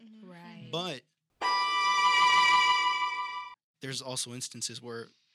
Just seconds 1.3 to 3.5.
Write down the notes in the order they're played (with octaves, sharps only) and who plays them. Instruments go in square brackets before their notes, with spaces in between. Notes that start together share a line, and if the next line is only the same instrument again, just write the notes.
[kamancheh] B5 D6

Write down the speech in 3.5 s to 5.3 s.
there's also instances where